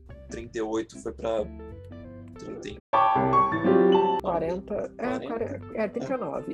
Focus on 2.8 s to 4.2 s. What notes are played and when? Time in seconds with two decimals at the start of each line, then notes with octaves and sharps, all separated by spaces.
2.93 C#5 G5 A5 B5 C#6 D6
3.15 C2
3.33 C#6
3.52 E3 A6
3.64 F#3 G3 C4 F4 G4
3.92 A5 F#7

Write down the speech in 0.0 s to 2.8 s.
38, foi para 39.